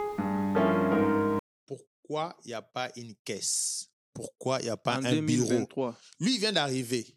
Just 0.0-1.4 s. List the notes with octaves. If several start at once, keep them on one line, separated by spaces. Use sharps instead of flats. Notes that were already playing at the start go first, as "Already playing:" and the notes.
Already playing: G#4
G2
F3 A#3 C#4 E4
G#2 A#4